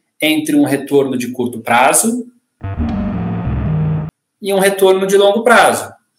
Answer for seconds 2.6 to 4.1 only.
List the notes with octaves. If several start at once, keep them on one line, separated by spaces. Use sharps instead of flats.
G2
D1 D#2 A#3 D4
G1 G3 A3
A2 F3
C#2 A2 C3
G2 D#3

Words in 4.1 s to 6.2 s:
e um retorno de longo prazo.